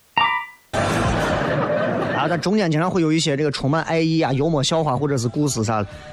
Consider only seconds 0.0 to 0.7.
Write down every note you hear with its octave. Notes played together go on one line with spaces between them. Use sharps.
A#5 B5 D6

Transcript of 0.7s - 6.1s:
啊，但中间经常会有一些这个充满爱意啊、幽默笑话或者是故事啥的。